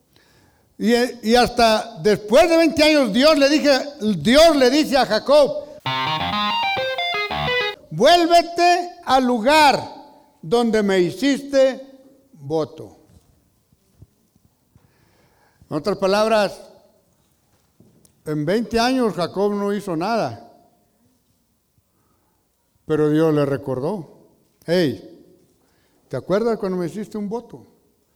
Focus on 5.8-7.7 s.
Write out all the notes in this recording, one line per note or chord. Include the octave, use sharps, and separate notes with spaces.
C3
D#3
F2
G#3
A#5
G5
C5
F5
G#4
D2
B4
G#4